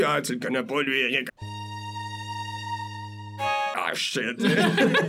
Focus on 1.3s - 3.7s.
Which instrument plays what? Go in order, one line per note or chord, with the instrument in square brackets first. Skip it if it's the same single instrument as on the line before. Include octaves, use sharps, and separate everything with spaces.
[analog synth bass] G#2 [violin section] A#5
[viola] C#5 D#5 [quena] G#5